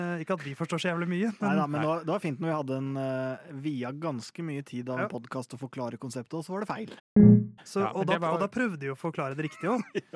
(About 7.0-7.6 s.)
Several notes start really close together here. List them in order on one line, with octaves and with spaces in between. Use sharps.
G#3 F3 A#2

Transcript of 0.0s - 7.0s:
Ikke at vi forstår så jævlig mye, men Neida, men det var, det var fint når vi hadde en uh, via ganske mye tid av Ja. en podkast å forklare konseptet, og så var det feil.